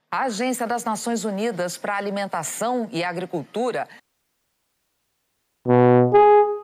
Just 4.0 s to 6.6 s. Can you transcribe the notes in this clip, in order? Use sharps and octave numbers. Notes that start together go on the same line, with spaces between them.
B2
G#4